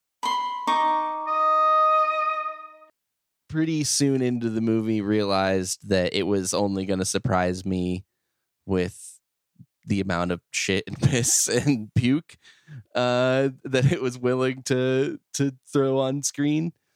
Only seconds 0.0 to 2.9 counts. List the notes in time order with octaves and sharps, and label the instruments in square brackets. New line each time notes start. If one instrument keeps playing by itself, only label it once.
[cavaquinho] B5 C6
D#4 C#6 D6
[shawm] D#5